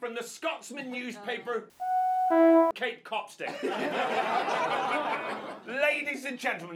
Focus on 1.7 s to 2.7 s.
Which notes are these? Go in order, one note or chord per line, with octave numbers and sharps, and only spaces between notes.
F#5
E4